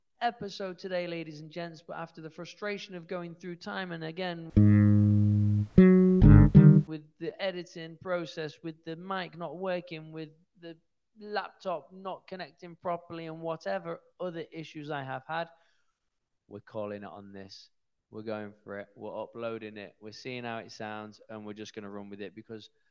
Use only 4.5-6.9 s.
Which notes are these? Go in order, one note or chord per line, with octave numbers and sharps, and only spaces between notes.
G#2
F#3
G1 G#2 D3
D3 D#3 G3